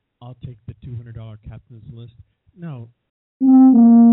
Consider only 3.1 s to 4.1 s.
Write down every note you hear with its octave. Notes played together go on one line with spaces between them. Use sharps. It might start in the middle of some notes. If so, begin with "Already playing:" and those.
C4
A#3